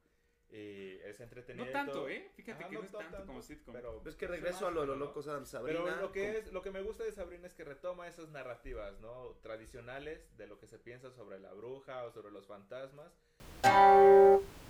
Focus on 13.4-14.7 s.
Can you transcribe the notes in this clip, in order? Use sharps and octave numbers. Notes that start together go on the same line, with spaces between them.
G3 C#4 D#4 G4